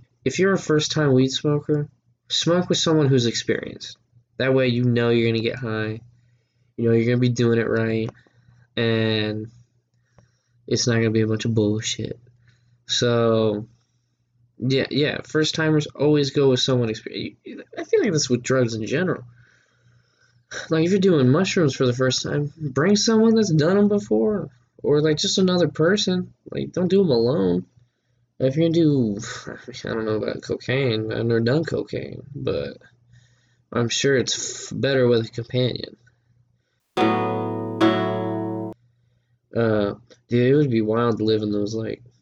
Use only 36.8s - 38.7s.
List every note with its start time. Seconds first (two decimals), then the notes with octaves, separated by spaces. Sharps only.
36.97 A2 F#3 B3
37.81 A2 F#3 E4